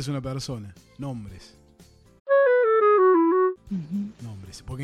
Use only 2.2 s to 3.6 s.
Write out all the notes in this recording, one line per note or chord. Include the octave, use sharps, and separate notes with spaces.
C#5
B4
A4
G#4
F#4
E4
F#4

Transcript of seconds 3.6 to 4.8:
Nombres. Porque